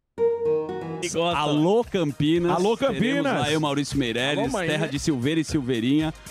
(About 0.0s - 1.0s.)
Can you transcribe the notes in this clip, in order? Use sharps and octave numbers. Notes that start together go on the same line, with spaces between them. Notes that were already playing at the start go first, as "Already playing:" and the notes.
A#4
D#3
F#4
E3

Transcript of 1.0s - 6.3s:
Ele gosta. Alô, Campinas. Alô, Campinas. Lá eu, Maurício Meirelles, Alô, terra de Silveira e Silveirinha.